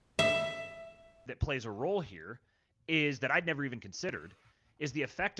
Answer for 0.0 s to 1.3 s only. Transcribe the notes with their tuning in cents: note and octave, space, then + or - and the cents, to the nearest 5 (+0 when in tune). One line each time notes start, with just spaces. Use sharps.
E5 +10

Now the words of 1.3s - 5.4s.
that plays a role here is that I'd never even considered is the effect